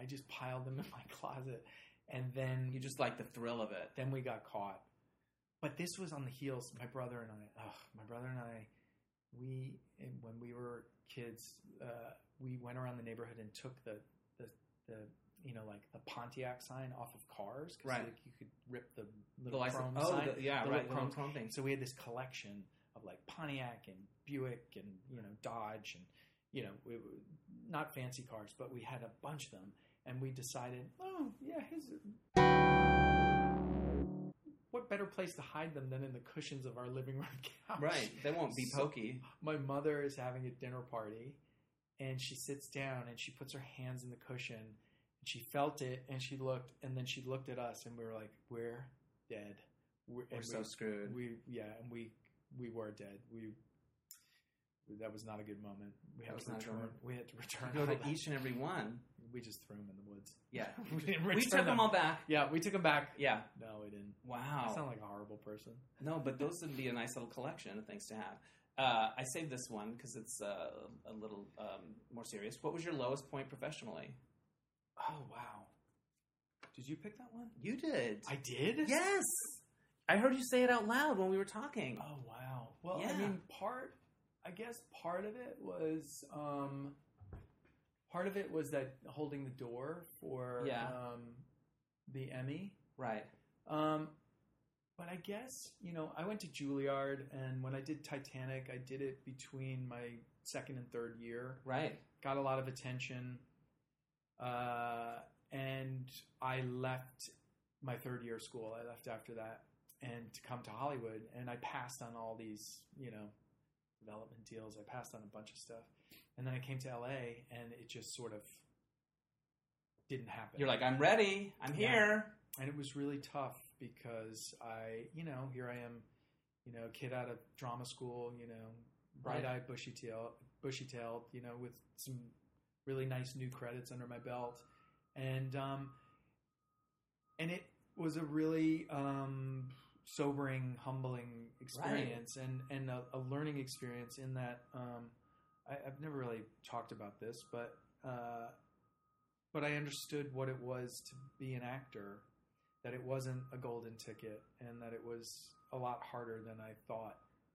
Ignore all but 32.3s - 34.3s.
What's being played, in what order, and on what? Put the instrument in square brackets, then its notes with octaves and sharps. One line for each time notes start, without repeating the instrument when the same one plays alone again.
[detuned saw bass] C#2 [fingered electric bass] D3 F#3 [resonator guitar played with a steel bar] F#4 B4 [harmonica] G5